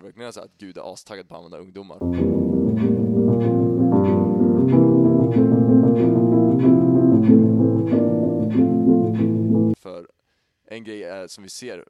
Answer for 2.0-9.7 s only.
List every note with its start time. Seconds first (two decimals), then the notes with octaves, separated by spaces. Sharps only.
2.01 F2
2.17 E3 G3 A#3
2.32 F2
2.49 E3 G3 A#3
2.65 A2
2.81 G3 A#3
2.97 A2
3.13 G3 A#3
3.28 A#2
3.44 F3 C4 F4
3.60 A#2
3.77 F3 C4 F4
3.92 G2
4.08 F3 A#3
4.24 G2
4.40 F3 A#3
4.56 C3
4.71 E3 A#3 E4
4.88 C3
5.03 E3 A#3 E4
5.19 A#2
5.36 A3 C4
5.52 A#2
5.67 A3 C4
5.83 A#2
5.99 F3 A#3 E4
6.15 A#2
6.32 F3 A#3 E4
6.47 C3
6.63 F3 C4 E4
6.79 C3
6.95 F3 C4 E4
7.11 A2
7.27 E3 A3 C4
7.42 A2
7.59 E3 A3 C4
7.75 E3
7.91 A#3 D4 F4
8.07 E3
8.22 A#3 D4 F4
8.39 A2
8.54 F3 A3 C4 F4
8.70 A2
8.86 F3 A3 C4 F4
9.02 A2
9.18 E3 A3
9.35 A2
9.49 E3 A3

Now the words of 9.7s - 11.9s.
För en grej är som vi ser